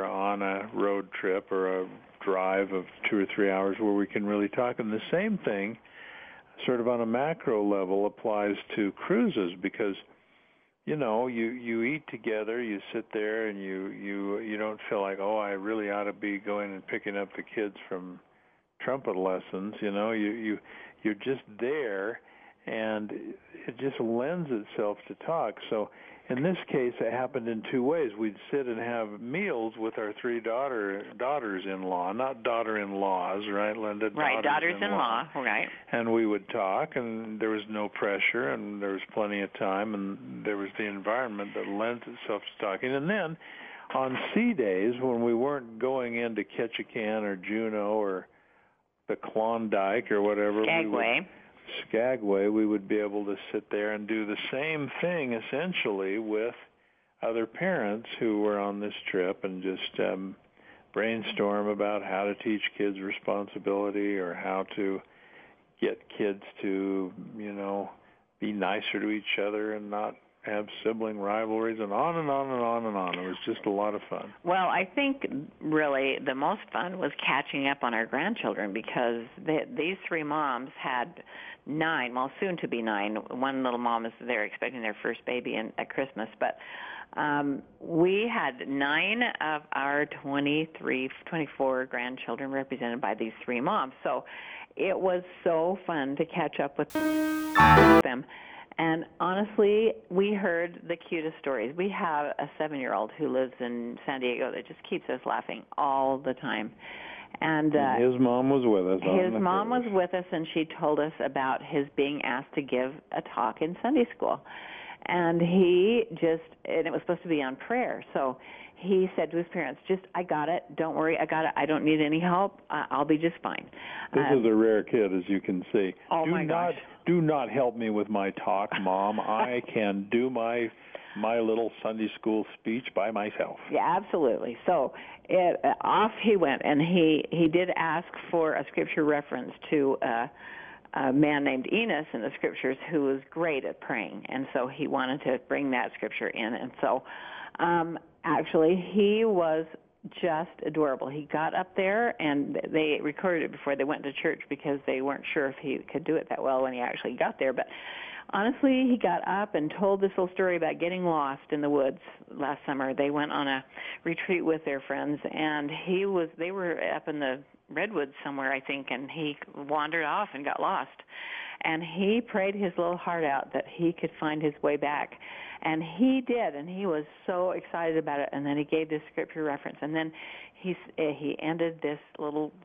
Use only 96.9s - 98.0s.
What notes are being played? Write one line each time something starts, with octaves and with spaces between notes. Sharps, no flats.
D#4
D#2 A5 C#6 E6 A6
A3 E4 G4 B4